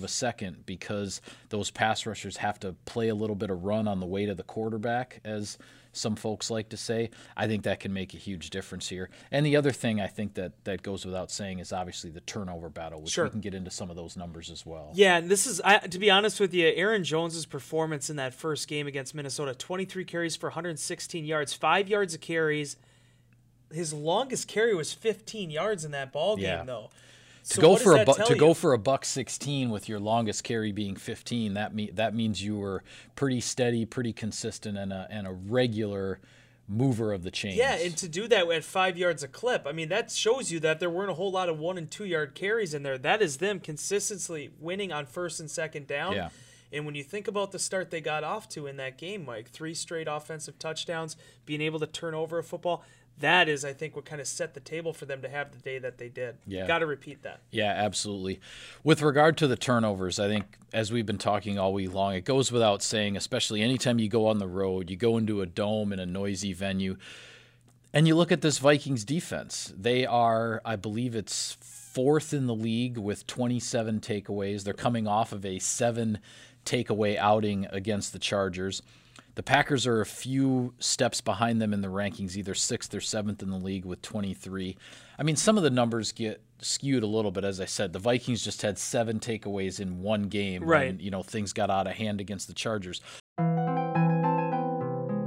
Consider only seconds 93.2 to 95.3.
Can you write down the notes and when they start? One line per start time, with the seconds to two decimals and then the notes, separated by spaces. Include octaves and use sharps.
93.38 E3 F5
93.57 F#5
93.67 C4
93.76 G5
93.95 E3 G#5
94.09 G#5
94.23 C4 A5
94.38 G#5
94.52 B3 G5
94.80 C3
95.09 G#3